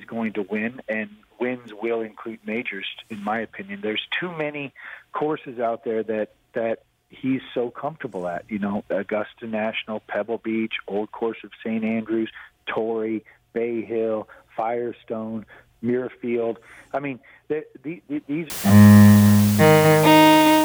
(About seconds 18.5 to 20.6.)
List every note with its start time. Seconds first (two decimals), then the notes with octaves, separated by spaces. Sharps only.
18.65 G#2
19.60 D#3
20.03 D#4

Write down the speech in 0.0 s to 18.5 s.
going to win, and wins will include majors. In my opinion, there's too many courses out there that that he's so comfortable at. You know, Augusta National, Pebble Beach, Old Course of St Andrews, Torrey, Bay Hill, Firestone, Muirfield. I mean, the, the, these